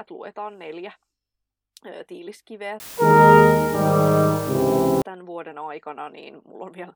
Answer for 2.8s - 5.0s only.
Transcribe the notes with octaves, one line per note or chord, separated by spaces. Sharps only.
D#2 D#3 G#3 G#4 A#4
G#2 D#3 G3
C#2 C3 E3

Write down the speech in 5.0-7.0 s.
tämän vuoden aikana, niin mulla on vielä